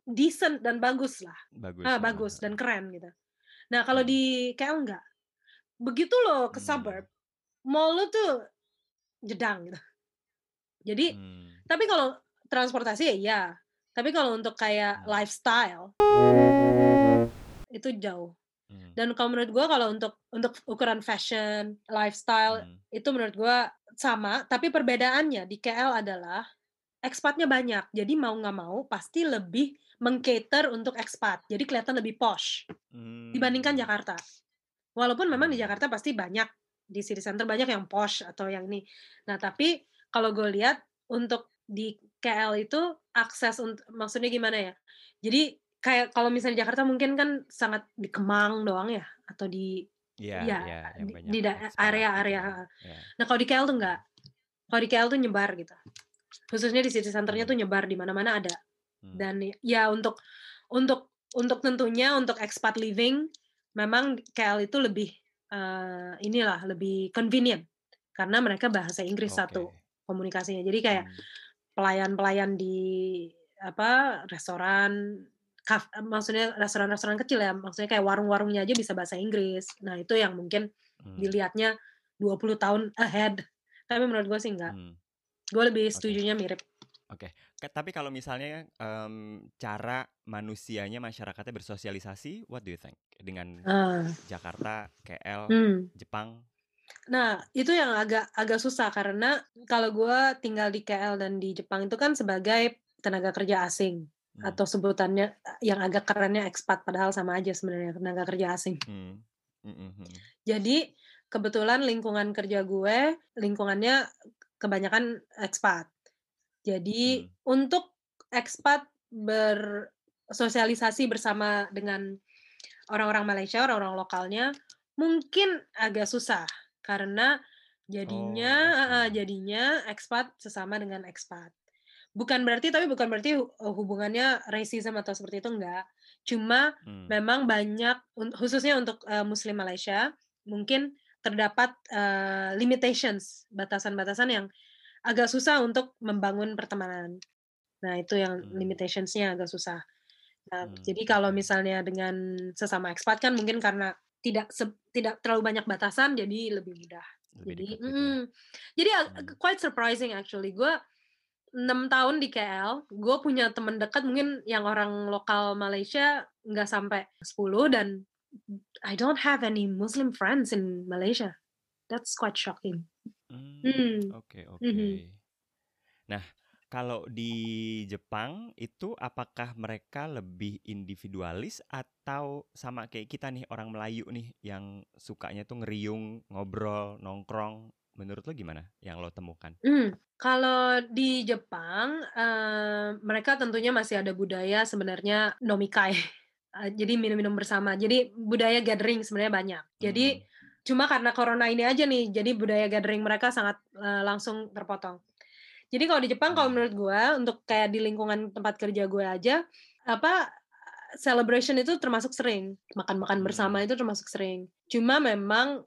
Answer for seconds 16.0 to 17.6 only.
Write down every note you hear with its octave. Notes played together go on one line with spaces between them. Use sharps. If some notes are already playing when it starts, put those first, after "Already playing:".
Already playing: G#4
B2
C#4
B2
C#4
A#2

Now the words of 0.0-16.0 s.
decent dan bagus lah. bagus. Ah, bagus dan keren gitu. Nah, kalau Hmm. di KL enggak. Begitu lo ke Hmm. suburb, mall lu tuh jedang gitu. Jadi, Hmm. tapi kalau transportasi ya iya. Tapi kalau untuk kayak lifestyle